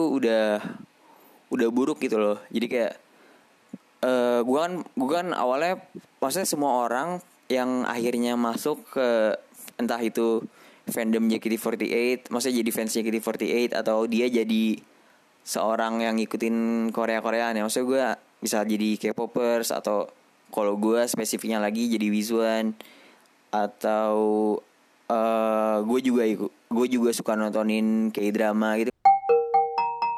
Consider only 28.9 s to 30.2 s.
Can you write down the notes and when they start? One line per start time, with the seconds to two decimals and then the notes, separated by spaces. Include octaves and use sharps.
29.05 G5
29.29 A#4
29.54 G5
29.78 A#5
30.02 A#5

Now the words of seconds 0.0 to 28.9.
udah udah buruk gitu loh. Jadi kayak uh, eh, gue kan gue kan awalnya maksudnya semua orang yang akhirnya masuk ke entah itu fandom JKT48 maksudnya jadi fans JKT48 atau dia jadi seorang yang ngikutin Korea Koreaan ya. Maksudnya gue bisa jadi K-popers atau kalau gue spesifiknya lagi jadi Wizuan atau uh, gue juga gue juga suka nontonin K drama gitu